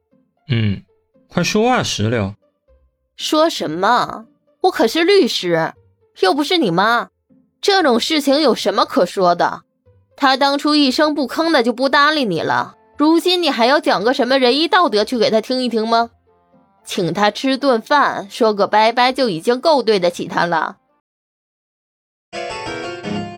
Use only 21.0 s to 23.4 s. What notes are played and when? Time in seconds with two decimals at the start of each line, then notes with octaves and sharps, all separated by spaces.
22.33 F4 B4 C#5 D5 E5 F5
22.50 C#4 F#4 G#4 A4 B4 A5
22.66 C#3 B3 E4 A#4 G5 D#6
22.83 F4 F#4 C5 F5
23.03 D#2 G#2 D3 F3 G#3 B3
23.15 F4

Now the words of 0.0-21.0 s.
嗯，快说啊，石榴。说什么？我可是律师，又不是你妈。这种事情有什么可说的？他当初一声不吭的就不搭理你了，如今你还要讲个什么仁义道德去给他听一听吗？请他吃顿饭，说个拜拜就已经够对得起他了。